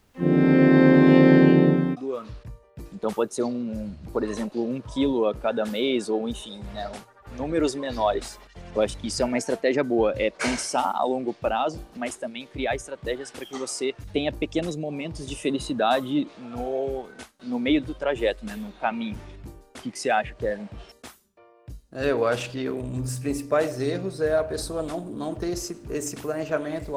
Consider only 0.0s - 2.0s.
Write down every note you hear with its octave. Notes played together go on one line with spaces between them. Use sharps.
D#2 D3 F3 C4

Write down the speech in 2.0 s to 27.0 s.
do ano. Então pode ser um, por exemplo, um quilo a cada mês ou enfim, né, números menores. Eu acho que isso é uma estratégia boa, é pensar a longo prazo, mas também criar estratégias para que você tenha pequenos momentos de felicidade no, no meio do trajeto, né, no caminho. O que, que você acha, Kevin? É, eu acho que um dos principais erros é a pessoa não, não ter esse, esse planejamento